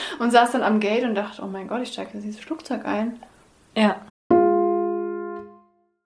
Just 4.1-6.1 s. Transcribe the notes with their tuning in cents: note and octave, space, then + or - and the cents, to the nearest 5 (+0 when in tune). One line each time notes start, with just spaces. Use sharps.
G#3 -20 F4 +0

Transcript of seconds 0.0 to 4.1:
und saß dann am Gate und dachte, oh mein Gott, ich steige in dieses Flugzeug ein. Ja.